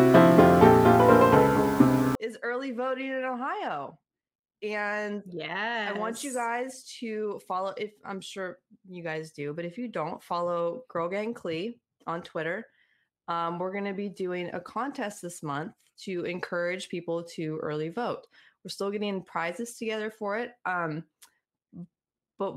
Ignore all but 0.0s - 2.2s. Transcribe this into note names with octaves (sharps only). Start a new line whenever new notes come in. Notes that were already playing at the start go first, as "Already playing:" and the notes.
Already playing: C3 E4 F#4
F3 E4 F#4
F2 F4 G4
A#1 G4 A4
A#1 F4 G4
B4
A#1 A#4 C5
C5
C#2 A4 B4
C#2
C3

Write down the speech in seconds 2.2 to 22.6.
is early voting in Ohio, and Yeah. I want you guys to follow. If I'm sure you guys do, but if you don't, follow Girl Gang Clee on Twitter. Um, we're going to be doing a contest this month to encourage people to early vote. We're still getting prizes together for it. Um, but